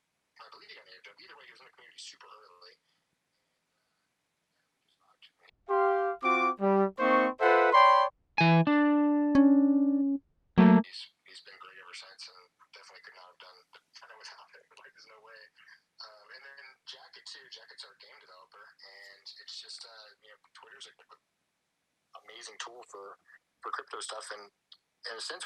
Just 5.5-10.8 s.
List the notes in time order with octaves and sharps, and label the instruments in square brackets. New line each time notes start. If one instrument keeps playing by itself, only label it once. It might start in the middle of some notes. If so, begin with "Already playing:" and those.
[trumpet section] G4 F5 C6
C4 F4 F#4 D6
G3
A#3 C4 D#4 C5 C#6
F4 A4 B4 C5 E5 F#5
C#5 D5 G5 B5 C6
[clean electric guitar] E3 G#5
D4
[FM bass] C#4
[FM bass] F#3 [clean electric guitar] A3 A#3